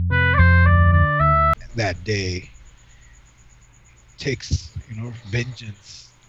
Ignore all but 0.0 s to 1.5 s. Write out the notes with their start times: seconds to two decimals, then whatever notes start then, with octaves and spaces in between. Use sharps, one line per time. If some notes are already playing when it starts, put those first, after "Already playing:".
Already playing: F2
0.11 C3 B4
0.34 D5
0.38 F2 C5
0.66 D2 D5
0.93 D3 D5
1.20 D2 E5